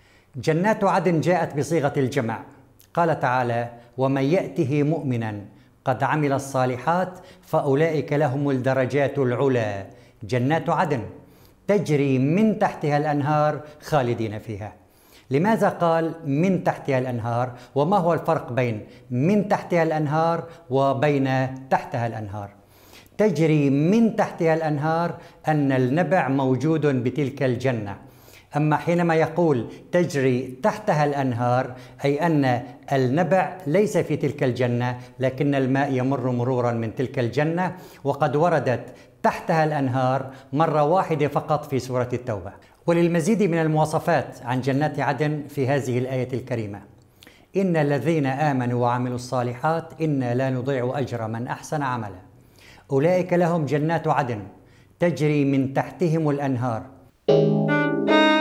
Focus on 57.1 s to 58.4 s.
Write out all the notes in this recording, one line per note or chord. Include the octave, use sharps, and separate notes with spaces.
D#3 G#3 C#4 E4 G4
D4
G#3 C#4 D#4 E4 A4